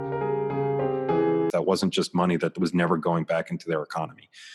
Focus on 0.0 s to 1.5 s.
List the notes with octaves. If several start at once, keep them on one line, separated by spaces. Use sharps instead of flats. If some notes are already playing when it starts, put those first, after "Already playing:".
Already playing: C#3 G4 A#4
A#4
G3 G#4
C#3 G#4
C4 G4
E3 G#4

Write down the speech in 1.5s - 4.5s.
That wasn't just money that was never going back into their economy.